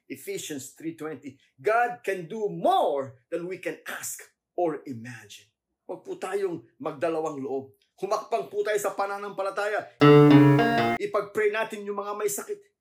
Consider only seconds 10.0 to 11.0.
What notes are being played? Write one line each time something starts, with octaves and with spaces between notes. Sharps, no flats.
D3
C#3
A#3
A#2